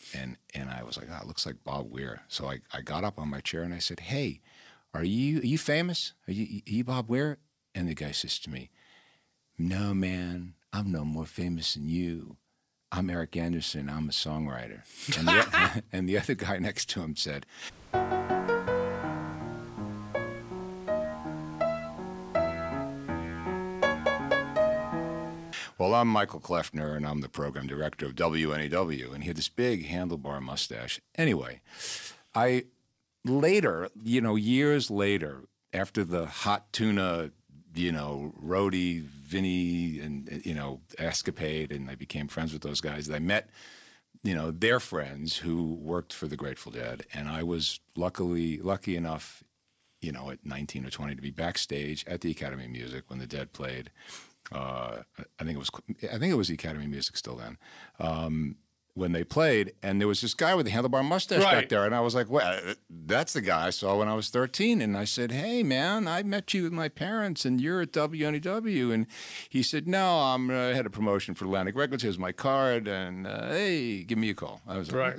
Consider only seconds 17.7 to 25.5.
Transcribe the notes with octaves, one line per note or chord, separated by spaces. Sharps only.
F#1 F#4
F#4
F#2 F#4
A#4
F#1 B4
D#3
A#1
G#2
A#1 C#5
F#3
D#2 D#5
D#3
D#2 E5
F#3
E2 E5
C#3
E2
F#3
D#2 C#5
C#5
C#3
C#5
D#2 D#5
E3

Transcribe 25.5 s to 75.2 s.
Well, I'm Michael Klenfner, and I'm the program director of WNEW. And he had this big handlebar mustache. Anyway, I later, you know, years later, after the hot tuna, you know, Rhodey, Vinny, and you know, escapade, and I became friends with those guys. I met, you know, their friends who worked for the Grateful Dead, and I was luckily lucky enough, you know, at 19 or 20 to be backstage at the Academy of Music when the Dead played. Uh, I think it was I think it was the Academy of Music still then. Um, when they played, and there was this guy with a handlebar mustache Right. back there, and I was like, "Well, that's the guy I saw when I was 13." And I said, "Hey, man, I met you with my parents, and you're at WNEW." And he said, "No, I'm uh, I had a promotion for Atlantic Records. Here's my card, and uh, hey, give me a call." I was like, Right.